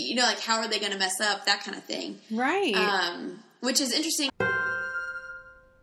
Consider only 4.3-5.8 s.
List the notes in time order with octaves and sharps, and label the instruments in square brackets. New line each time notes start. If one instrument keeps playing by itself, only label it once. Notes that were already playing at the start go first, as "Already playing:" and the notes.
[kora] C5 [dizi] F6